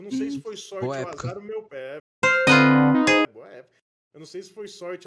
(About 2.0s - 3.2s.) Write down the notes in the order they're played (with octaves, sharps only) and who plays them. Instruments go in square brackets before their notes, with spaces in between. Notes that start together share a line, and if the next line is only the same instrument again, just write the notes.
[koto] C5 [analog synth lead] F6
[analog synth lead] D3 [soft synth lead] C4 [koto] F4 B4 D#5
[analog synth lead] D#4
[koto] G#4 [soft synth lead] C5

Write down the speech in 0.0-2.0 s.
não sei se foi sorte boa ou época. azar o meu é,